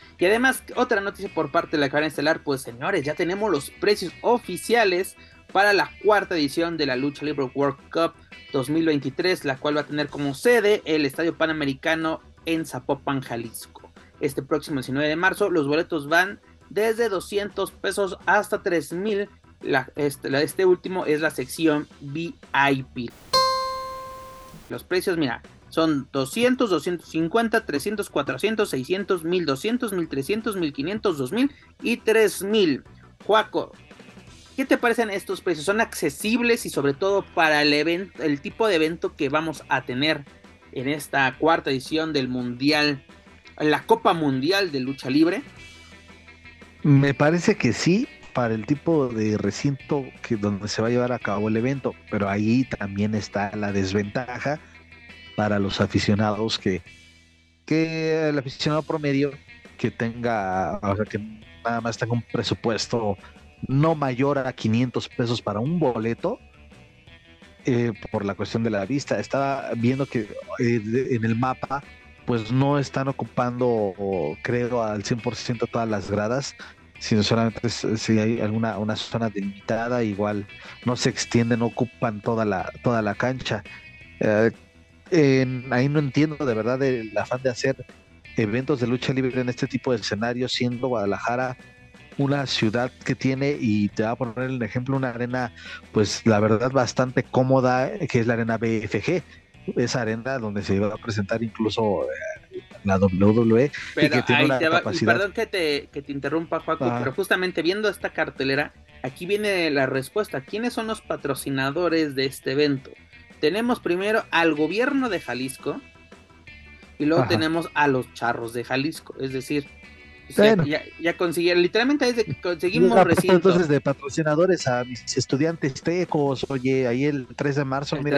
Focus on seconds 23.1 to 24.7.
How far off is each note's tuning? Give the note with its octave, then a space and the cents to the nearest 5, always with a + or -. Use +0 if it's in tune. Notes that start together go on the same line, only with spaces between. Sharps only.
C5 +5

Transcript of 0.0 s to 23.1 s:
Y además, otra noticia por parte de la cadena estelar, pues señores, ya tenemos los precios oficiales para la cuarta edición de la Lucha Libre World Cup 2023, la cual va a tener como sede el Estadio Panamericano en Zapopan, Jalisco. Este próximo 19 de marzo, los boletos van desde 200 pesos hasta 3000. La, este, la- este último es la sección VIP.